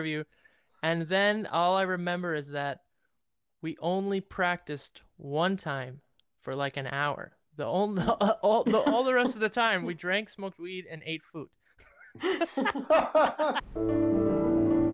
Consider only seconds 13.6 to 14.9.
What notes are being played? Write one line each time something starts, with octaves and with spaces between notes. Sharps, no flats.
A2 A3
D4
A2
D4
G3 A3
G3
E3 A3
A2 B3
E4
A2 D4